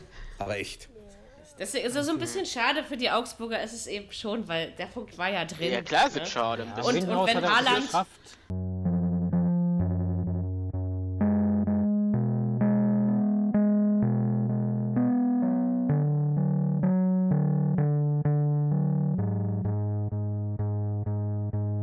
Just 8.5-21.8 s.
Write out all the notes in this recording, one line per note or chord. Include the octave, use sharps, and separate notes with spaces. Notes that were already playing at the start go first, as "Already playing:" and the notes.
Already playing: F#2
F3
F3
F#2
F#2
F#2
G#3
G#3
B2
G#3
B3
G#3
B2
G#3
B3
F#3
D3
F#3
F#3
D3
D3
D3
F#3
G#2
G#2
G#2
G#2
G#2
G#2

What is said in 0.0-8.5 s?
aber echt. Deswegen ist es so ein bisschen schade für die Augsburger, ist es eben schon, weil der Punkt war ja drin. Ja, klar, ist ne? es schade. ein Und- raus wenn Haaland Kraft,